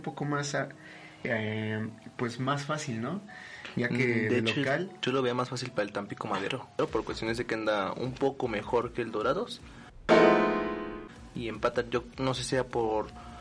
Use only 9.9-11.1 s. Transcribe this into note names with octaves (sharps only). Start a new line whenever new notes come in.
F3 G#3 A3 B3 D#4 E4